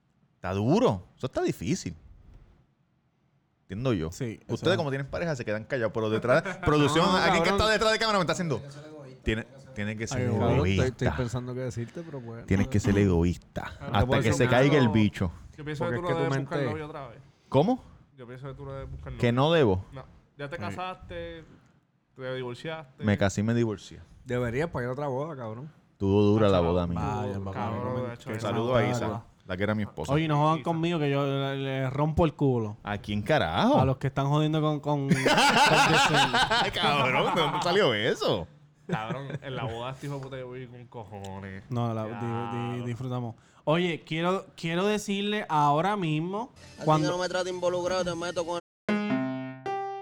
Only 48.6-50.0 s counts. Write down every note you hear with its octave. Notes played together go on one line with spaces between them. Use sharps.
G#3
C3
G4